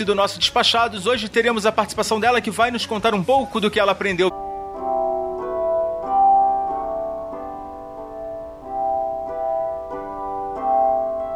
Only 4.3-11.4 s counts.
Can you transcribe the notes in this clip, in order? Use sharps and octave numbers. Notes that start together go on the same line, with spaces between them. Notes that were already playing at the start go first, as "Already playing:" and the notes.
Already playing: G3 D4 G4 D5 E5
F#3 C4 E4
A3 E4 B4
G3 C4 G4 D5
F#3 A3 D4 F#4
B3 D4 G4 C5
A3 D4 A4
C4 E4 G4
E4 G4 B4 D5
G3 D4 G4 B4
A3 C4 G4 C5
E5